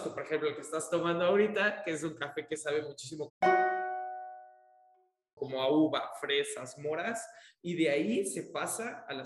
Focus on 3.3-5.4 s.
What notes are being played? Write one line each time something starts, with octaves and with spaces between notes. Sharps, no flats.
F#4 D#5 F#5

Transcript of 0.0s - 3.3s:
como por ejemplo el que estás tomando ahorita, que es un café que sabe muchísimo